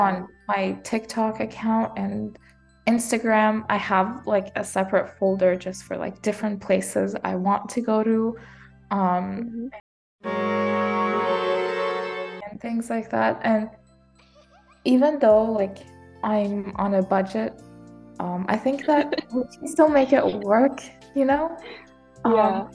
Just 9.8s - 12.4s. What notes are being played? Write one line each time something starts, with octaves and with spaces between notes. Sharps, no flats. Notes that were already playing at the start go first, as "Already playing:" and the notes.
G#2 F#3 G#3 A#4 C#5
G#4 A4 C5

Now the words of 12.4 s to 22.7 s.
and things like that. And even though like I'm on a budget, um, I think that we can still make it work, you know? Yeah.